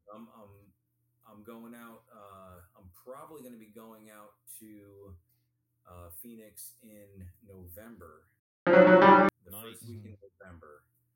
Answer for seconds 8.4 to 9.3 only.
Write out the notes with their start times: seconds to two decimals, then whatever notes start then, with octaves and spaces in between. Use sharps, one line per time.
8.67 F3
8.73 F#3
8.87 F#3
9.02 G3